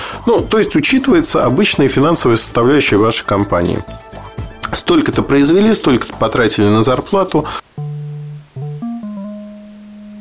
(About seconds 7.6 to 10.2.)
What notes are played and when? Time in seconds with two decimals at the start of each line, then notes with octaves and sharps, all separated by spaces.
7.78 D3
8.56 C3
8.62 D3
8.82 A#3
9.03 G#3
9.17 G3
9.24 G#3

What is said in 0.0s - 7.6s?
Ну, то есть учитывается обычная финансовая составляющая вашей компании. Столько-то произвели, столько-то потратили на зарплату,